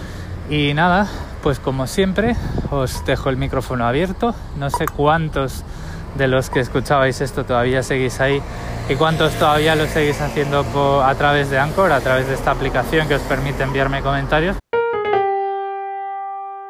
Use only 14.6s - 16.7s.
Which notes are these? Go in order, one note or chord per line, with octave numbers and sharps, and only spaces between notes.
A#4
G#4
G#4
G4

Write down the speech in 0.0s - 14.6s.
Y nada, pues como siempre, os dejo el micrófono abierto. No sé cuántos de los que escuchabais esto todavía seguís ahí y cuántos todavía lo seguís haciendo a través de Anchor, a través de esta aplicación que os permite enviarme comentarios.